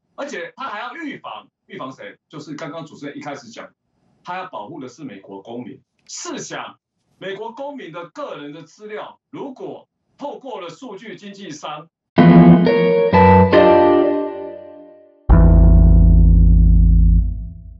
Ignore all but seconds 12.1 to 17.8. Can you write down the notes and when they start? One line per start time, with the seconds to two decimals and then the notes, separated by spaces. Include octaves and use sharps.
12.18 E3 F3 G#3 A3 B3
12.66 A#4 C#5
13.13 F#2 A#4 B4 A5
13.53 D4 F4 G4 A4 D5 D#5
15.29 G#1 E2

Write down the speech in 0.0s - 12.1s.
而且他还要预防，预防谁？就是刚刚主持人一开始讲，他要保护的是美国公民。试想，美国公民的个人的资料，如果透过了数据经纪商。